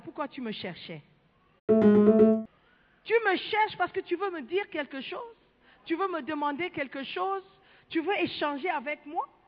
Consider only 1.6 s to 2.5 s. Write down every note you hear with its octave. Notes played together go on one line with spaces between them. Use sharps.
A3
G#3
G#3
A3
A3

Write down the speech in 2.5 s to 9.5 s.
Tu me cherches parce que tu veux me dire quelque chose? Tu veux me demander quelque chose? Tu veux échanger avec moi?